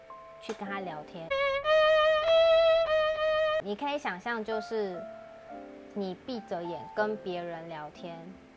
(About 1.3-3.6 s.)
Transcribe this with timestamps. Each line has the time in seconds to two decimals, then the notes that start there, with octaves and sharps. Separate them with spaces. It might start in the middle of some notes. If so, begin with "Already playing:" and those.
Already playing: C#5
1.65 D#5
2.26 E5
2.87 D#5
3.18 D#5